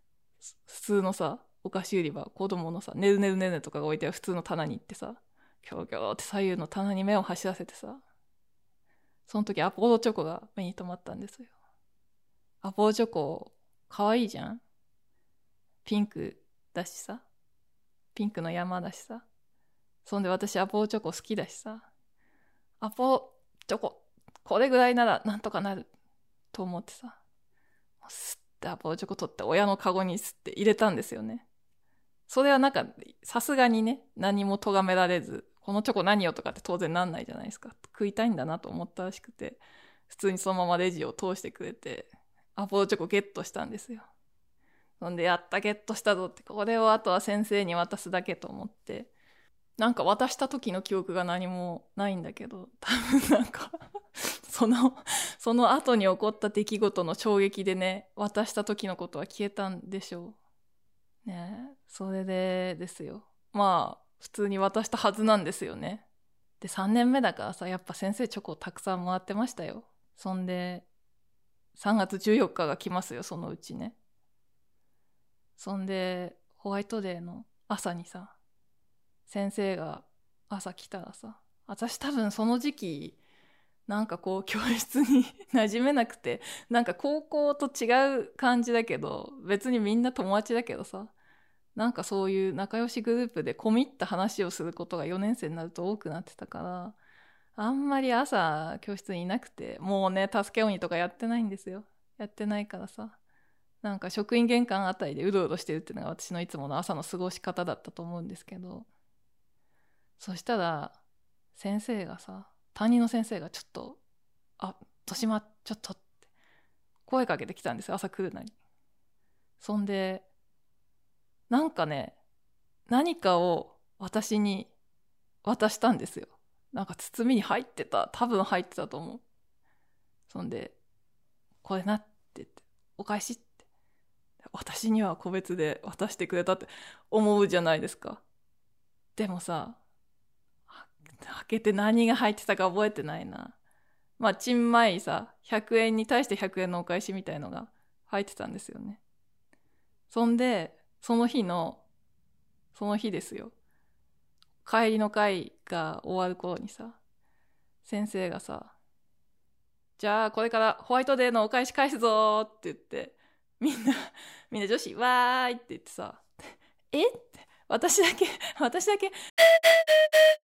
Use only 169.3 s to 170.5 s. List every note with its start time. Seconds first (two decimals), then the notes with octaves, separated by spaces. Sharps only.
169.39 E5
169.64 E5
169.88 D#5
170.13 D#5